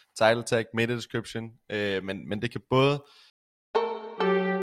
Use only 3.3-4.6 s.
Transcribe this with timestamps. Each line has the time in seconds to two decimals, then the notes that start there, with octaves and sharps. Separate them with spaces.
3.75 A3 A4 A#4
4.20 F#3 G4 A4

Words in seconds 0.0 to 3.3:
title tag, meta description, øh, men, men det kan både